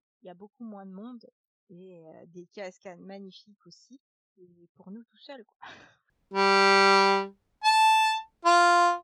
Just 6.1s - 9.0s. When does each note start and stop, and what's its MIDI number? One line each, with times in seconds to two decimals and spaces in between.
6.34 7.23 55
7.64 8.14 81
8.45 8.91 65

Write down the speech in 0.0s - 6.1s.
y a beaucoup moins de monde et euh, des cascades magnifiques aussi et pour nous tout seuls quoi